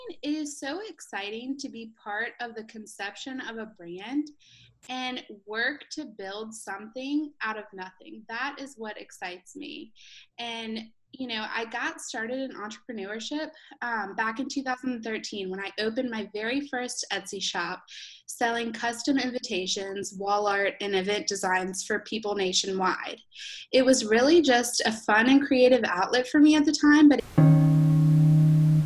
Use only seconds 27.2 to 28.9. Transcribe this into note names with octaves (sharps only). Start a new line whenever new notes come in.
D#3 C#4 C#5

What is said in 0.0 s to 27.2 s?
it is so exciting to be part of the conception of a brand and work to build something out of nothing. That is what excites me. And you know, I got started in entrepreneurship um, back in 2013 when I opened my very first Etsy shop selling custom invitations, wall art, and event designs for people nationwide. It was really just a fun and creative outlet for me at the time, but